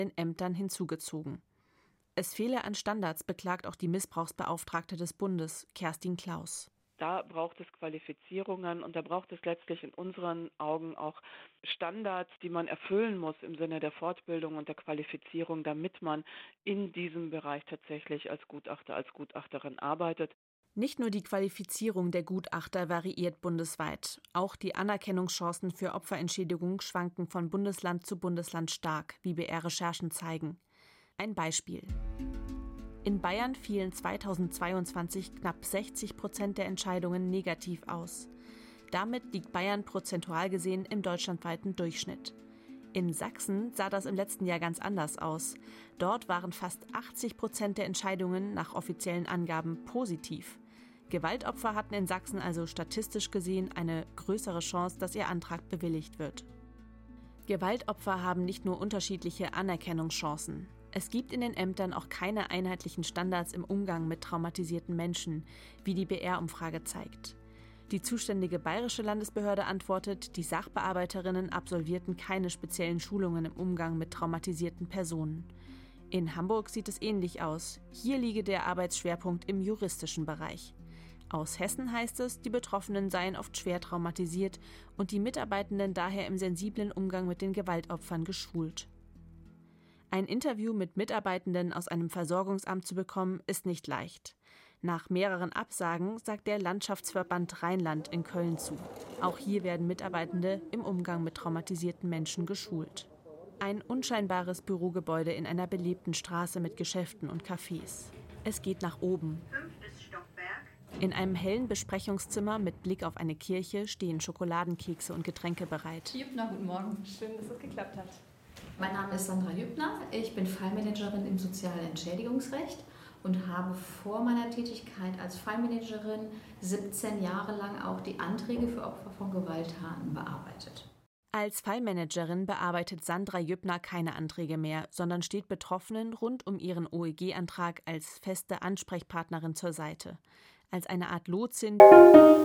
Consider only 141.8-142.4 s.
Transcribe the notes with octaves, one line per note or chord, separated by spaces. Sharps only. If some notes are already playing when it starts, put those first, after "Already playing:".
Already playing: G4 C5 D#5 G#5
F4
D#4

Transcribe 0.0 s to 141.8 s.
den Ämtern hinzugezogen. Es fehle an Standards, beklagt auch die Missbrauchsbeauftragte des Bundes, Kerstin Klaus da braucht es Qualifizierungen und da braucht es letztlich in unseren Augen auch Standards, die man erfüllen muss im Sinne der Fortbildung und der Qualifizierung, damit man in diesem Bereich tatsächlich als Gutachter, als Gutachterin arbeitet. Nicht nur die Qualifizierung der Gutachter variiert bundesweit, auch die Anerkennungschancen für Opferentschädigung schwanken von Bundesland zu Bundesland stark, wie BR-Recherchen zeigen. Ein Beispiel. In Bayern fielen 2022 knapp 60 Prozent der Entscheidungen negativ aus. Damit liegt Bayern prozentual gesehen im deutschlandweiten Durchschnitt. In Sachsen sah das im letzten Jahr ganz anders aus. Dort waren fast 80 Prozent der Entscheidungen nach offiziellen Angaben positiv. Gewaltopfer hatten in Sachsen also statistisch gesehen eine größere Chance, dass ihr Antrag bewilligt wird. Gewaltopfer haben nicht nur unterschiedliche Anerkennungschancen. Es gibt in den Ämtern auch keine einheitlichen Standards im Umgang mit traumatisierten Menschen, wie die BR-Umfrage zeigt. Die zuständige bayerische Landesbehörde antwortet, die Sachbearbeiterinnen absolvierten keine speziellen Schulungen im Umgang mit traumatisierten Personen. In Hamburg sieht es ähnlich aus. Hier liege der Arbeitsschwerpunkt im juristischen Bereich. Aus Hessen heißt es, die Betroffenen seien oft schwer traumatisiert und die Mitarbeitenden daher im sensiblen Umgang mit den Gewaltopfern geschult. Ein Interview mit Mitarbeitenden aus einem Versorgungsamt zu bekommen, ist nicht leicht. Nach mehreren Absagen sagt der Landschaftsverband Rheinland in Köln zu. Auch hier werden Mitarbeitende im Umgang mit traumatisierten Menschen geschult. Ein unscheinbares Bürogebäude in einer belebten Straße mit Geschäften und Cafés. Es geht nach oben. In einem hellen Besprechungszimmer mit Blick auf eine Kirche stehen Schokoladenkekse und Getränke bereit. Jübner, guten Morgen. Schön, dass es geklappt hat. Mein Name ist Sandra Jübner. Ich bin Fallmanagerin im sozialen Entschädigungsrecht und habe vor meiner Tätigkeit als Fallmanagerin 17 Jahre lang auch die Anträge für Opfer von Gewalttaten bearbeitet. Als Fallmanagerin bearbeitet Sandra Jübner keine Anträge mehr, sondern steht Betroffenen rund um ihren OEG-Antrag als feste Ansprechpartnerin zur Seite, als eine Art Lotsin,